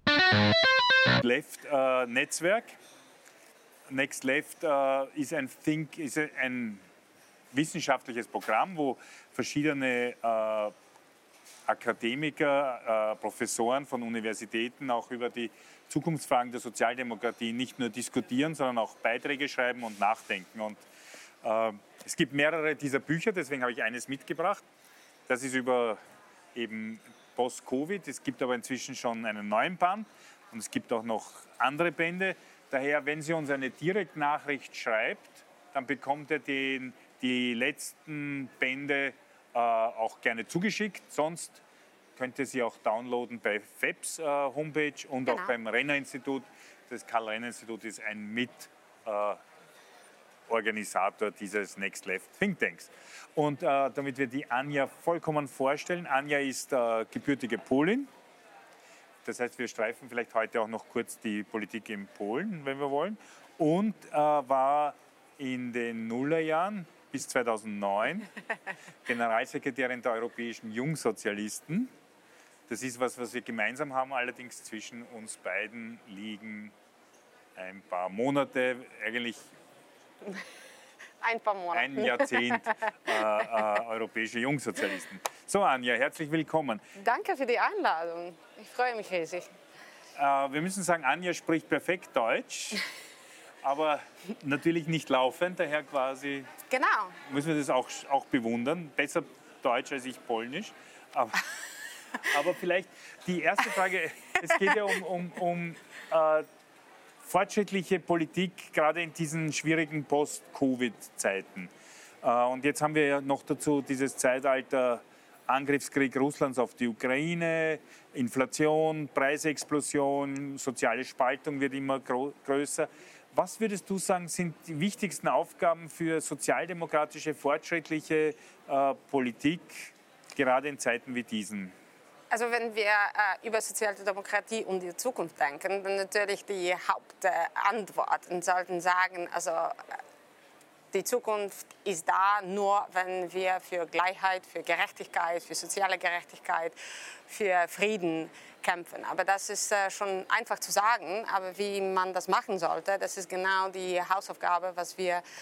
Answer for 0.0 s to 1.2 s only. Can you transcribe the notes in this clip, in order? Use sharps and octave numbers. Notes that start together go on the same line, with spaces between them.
D4
F#4
G#2
E5
C5
B5
C5
B1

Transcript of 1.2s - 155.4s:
Left Netzwerk. Next Left ist ein Think, ist ein wissenschaftliches Programm, wo verschiedene Akademiker, äh, Professoren von Universitäten auch über die Zukunftsfragen der Sozialdemokratie nicht nur diskutieren, sondern auch Beiträge schreiben und nachdenken. Und äh, es gibt mehrere dieser Bücher, deswegen habe ich eines mitgebracht. Das ist über eben Post-Covid. Es gibt aber inzwischen schon einen neuen Band und es gibt auch noch andere Bände. Daher, wenn Sie uns eine Direktnachricht schreibt, dann bekommt er den, die letzten Bände äh, auch gerne zugeschickt. Sonst könnt ihr sie auch downloaden bei FEPS äh, Homepage und genau. auch beim Renner-Institut. Das Karl-Renner-Institut ist ein Mitorganisator äh, dieses Next Left Think Tanks. Und äh, damit wir die Anja vollkommen vorstellen, Anja ist äh, gebürtige Polin. Das heißt, wir streifen vielleicht heute auch noch kurz die Politik in Polen, wenn wir wollen. Und äh, war in den Nullerjahren bis 2009 Generalsekretärin der Europäischen Jungsozialisten. Das ist was, was wir gemeinsam haben. Allerdings zwischen uns beiden liegen ein paar Monate, eigentlich ein paar Monate. Ein Jahrzehnt äh, äh, europäische Jungsozialisten. So, Anja, herzlich willkommen. Danke für die Einladung. Ich freue mich riesig. Äh, wir müssen sagen, Anja spricht perfekt Deutsch, aber natürlich nicht laufend, daher quasi. Genau. Müssen wir das auch, auch bewundern. Besser Deutsch als ich Polnisch. Aber, aber vielleicht die erste Frage: Es geht ja um, um, um äh, fortschrittliche Politik, gerade in diesen schwierigen Post-Covid-Zeiten. Äh, und jetzt haben wir ja noch dazu dieses Zeitalter Angriffskrieg Russlands auf die Ukraine, Inflation, Preisexplosion, soziale Spaltung wird immer größer. Was würdest du sagen, sind die wichtigsten Aufgaben für sozialdemokratische, fortschrittliche äh, Politik, gerade in Zeiten wie diesen? Also wenn wir äh, über Sozialdemokratie und die Zukunft denken, dann natürlich die Hauptantwort und sollten sagen, also äh, die Zukunft ist da nur, wenn wir für Gleichheit, für Gerechtigkeit, für soziale Gerechtigkeit, für Frieden kämpfen. Aber das ist äh, schon einfach zu sagen. Aber wie man das machen sollte, das ist genau die Hausaufgabe, was wir